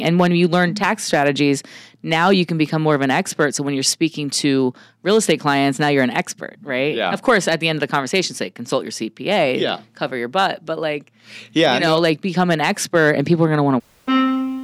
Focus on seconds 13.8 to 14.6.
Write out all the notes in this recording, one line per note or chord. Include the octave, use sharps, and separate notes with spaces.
C4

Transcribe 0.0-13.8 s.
And when you learn tax strategies, now you can become more of an expert. So when you're speaking to real estate clients, now you're an expert, right? Yeah. Of course, at the end of the conversation, say consult your CPA, Yeah. cover your butt, but like, Yeah, you know, no- like become an expert, and people are going to want to